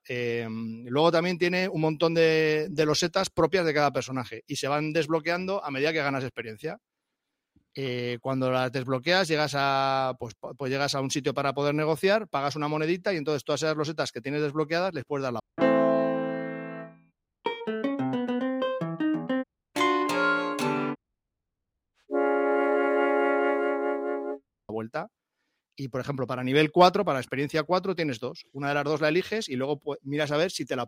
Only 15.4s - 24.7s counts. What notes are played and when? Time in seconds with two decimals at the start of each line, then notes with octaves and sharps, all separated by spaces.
15.58 E3 A3 C4
17.46 A#4
17.67 A3
17.84 C#4
17.99 C3
18.13 B3
18.28 B3
18.41 C4
18.62 C5
18.81 E3
19.00 D#4
19.14 E2
19.29 C4
19.76 D4 F4 F#4 B4 C6
20.09 F3 A#3 G#4 A#4 C#5
20.59 D3 E3 G3 B3 A4
22.10 C#4 F4 G#4 D5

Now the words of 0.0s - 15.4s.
Eh, luego también tiene un montón de, de losetas propias de cada personaje y se van desbloqueando a medida que ganas experiencia. Eh, cuando las desbloqueas, llegas a, pues, pues llegas a un sitio para poder negociar, pagas una monedita y entonces todas esas losetas que tienes desbloqueadas les puedes dar la